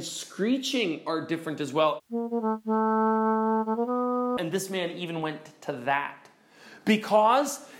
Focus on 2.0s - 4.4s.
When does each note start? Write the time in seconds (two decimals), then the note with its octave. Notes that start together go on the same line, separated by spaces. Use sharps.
2.10 A#3
2.30 A#3
2.41 A3
2.65 A3
3.65 A3
3.76 A#3
3.86 B3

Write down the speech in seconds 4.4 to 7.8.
And this man even went to that. Because